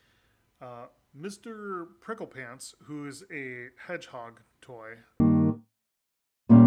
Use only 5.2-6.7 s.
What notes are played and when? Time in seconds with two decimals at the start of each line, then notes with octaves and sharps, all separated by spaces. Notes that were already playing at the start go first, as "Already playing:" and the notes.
Already playing: G2 D#3 A#3
6.49 A#2 G3 A#3 C#4 G4